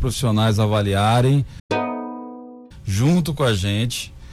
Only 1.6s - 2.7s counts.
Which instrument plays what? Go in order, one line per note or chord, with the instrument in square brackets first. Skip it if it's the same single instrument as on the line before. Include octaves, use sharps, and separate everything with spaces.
[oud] B3 D#4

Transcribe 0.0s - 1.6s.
profissionais avaliarem